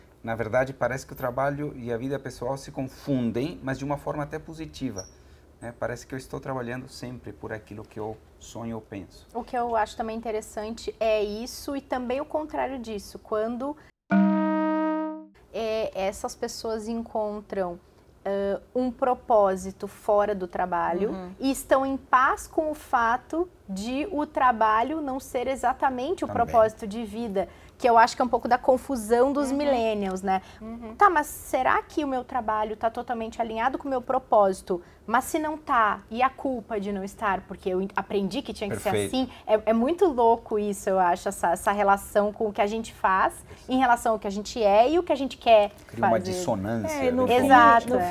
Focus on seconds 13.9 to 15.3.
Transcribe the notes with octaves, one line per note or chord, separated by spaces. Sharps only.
G3 D#4